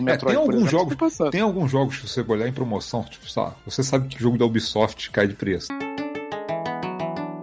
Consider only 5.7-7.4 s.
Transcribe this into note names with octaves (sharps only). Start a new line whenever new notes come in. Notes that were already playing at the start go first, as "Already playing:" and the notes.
Already playing: C#4
A4
D4
A4
G#3
E3
B3
F#3
E3
D4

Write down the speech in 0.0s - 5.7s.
O É, Metroid, tem por alguns exemplo, jogos, tem tem alguns jogos que você olhar em promoção, tipo, sei lá, você sabe que o jogo da Ubisoft cai de preço.